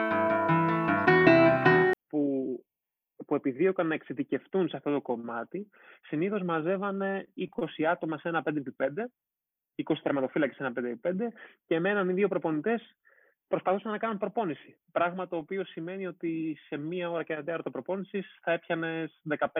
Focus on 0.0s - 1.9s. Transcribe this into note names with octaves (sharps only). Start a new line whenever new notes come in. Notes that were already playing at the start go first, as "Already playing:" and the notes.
Already playing: A3 E4
G2
G2
E3
A3
G2
E2 F#4
C3 E4
G3
E2 F#4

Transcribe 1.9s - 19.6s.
που, που επιδίωκαν να εξειδικευτούν σε αυτό το κομμάτι, συνήθως μαζεύανε 20 άτομα σε ένα 5x5, 20 τερματοφύλακες σε ένα 5x5 και με έναν ή δύο προπονητές προσπαθούσαν να κάνουν προπόνηση. Πράγμα το οποίο σημαίνει ότι σε μία ώρα και ένα τέταρτο προπόνησης θα έπιανε 15